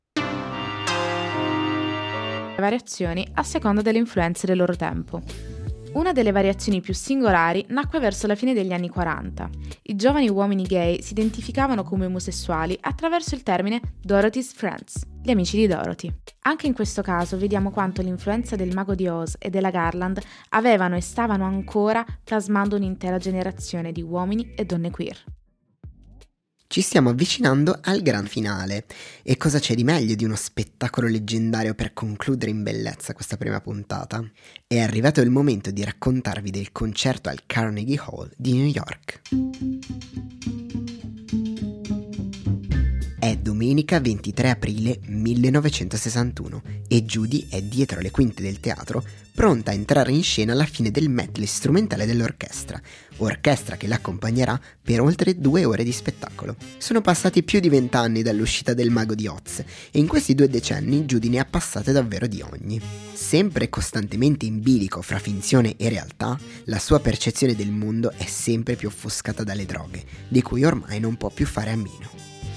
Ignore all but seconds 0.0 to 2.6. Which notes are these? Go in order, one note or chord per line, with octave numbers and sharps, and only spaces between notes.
B1 G2 C3 D4
G#2 G4 A#5
F3 C5 G#5 D#6 G#6
C3 D#4 F4
A3 C#5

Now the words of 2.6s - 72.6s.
variazioni a seconda delle influenze del loro tempo. Una delle variazioni più singolari nacque verso la fine degli anni 40. I giovani uomini gay si identificavano come omosessuali attraverso il termine Dorothy's Friends, gli amici di Dorothy. Anche in questo caso vediamo quanto l'influenza del mago di Oz e della Garland avevano e stavano ancora plasmando un'intera generazione di uomini e donne queer. Ci stiamo avvicinando al gran finale e cosa c'è di meglio di uno spettacolo leggendario per concludere in bellezza questa prima puntata? È arrivato il momento di raccontarvi del concerto al Carnegie Hall di New York. È domenica 23 aprile 1961 e Judy è dietro le quinte del teatro, pronta a entrare in scena alla fine del medley strumentale dell'orchestra, orchestra che l'accompagnerà per oltre due ore di spettacolo. Sono passati più di vent'anni dall'uscita del Mago di Oz e in questi due decenni Judy ne ha passate davvero di ogni. Sempre costantemente in bilico fra finzione e realtà, la sua percezione del mondo è sempre più offuscata dalle droghe, di cui ormai non può più fare a meno.